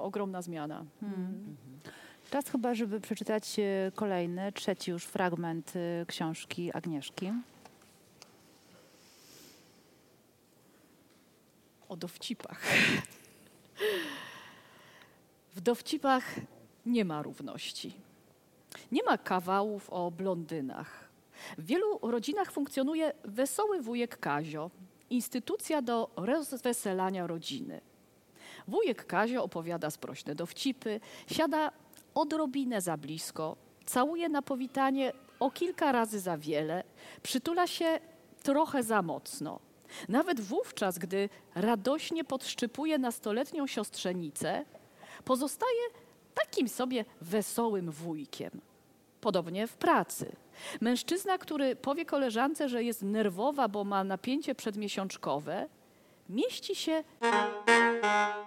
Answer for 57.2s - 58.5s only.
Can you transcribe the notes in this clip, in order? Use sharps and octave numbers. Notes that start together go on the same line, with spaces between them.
A#3
G#3
A#3
G#3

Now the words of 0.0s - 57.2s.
ogromna zmiana. Mhm. Czas chyba, żeby przeczytać e, kolejny, trzeci już fragment e, książki Agnieszki. O dowcipach. W dowcipach nie ma równości. Nie ma kawałów o blondynach. W wielu rodzinach funkcjonuje wesoły wujek Kazio, instytucja do rozweselania rodziny. Wujek Kazio opowiada sprośne dowcipy, siada odrobinę za blisko, całuje na powitanie o kilka razy za wiele, przytula się trochę za mocno. Nawet wówczas, gdy radośnie podszczypuje nastoletnią siostrzenicę, pozostaje takim sobie wesołym wujkiem. Podobnie w pracy. Mężczyzna, który powie koleżance, że jest nerwowa, bo ma napięcie przedmiesiączkowe, mieści się